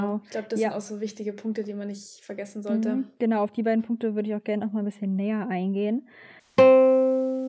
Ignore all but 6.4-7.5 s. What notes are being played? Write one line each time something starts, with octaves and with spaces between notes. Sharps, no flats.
C4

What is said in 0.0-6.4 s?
genau. Ich glaube, das ja. sind auch so wichtige Punkte, die man nicht vergessen sollte. Mhm. Genau, auf die beiden Punkte würde ich auch gerne noch mal ein bisschen näher eingehen.